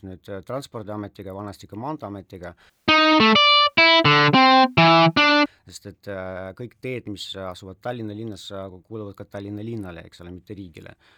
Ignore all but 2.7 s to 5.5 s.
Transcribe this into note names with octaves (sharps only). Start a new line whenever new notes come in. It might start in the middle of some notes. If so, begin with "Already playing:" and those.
D#4
A3
D5
E4
D3
C4
E3
D4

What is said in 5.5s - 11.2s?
sest et kõik teed, mis asuvad Tallinna linnas, kuuluvad ka Tallinna linnale, eks ole, mitte riigile.